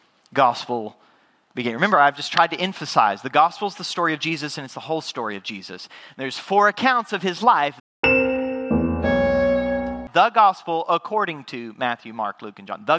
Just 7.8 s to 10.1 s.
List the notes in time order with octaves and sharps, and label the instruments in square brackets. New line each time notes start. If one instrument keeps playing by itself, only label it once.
[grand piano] C4 A#4 E7
[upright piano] E2
[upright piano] B1 [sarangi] C#5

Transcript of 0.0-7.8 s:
gospel beginning. Remember, I've just tried to emphasize the gospel is the story of Jesus and it's the whole story of Jesus. There's four accounts of his life,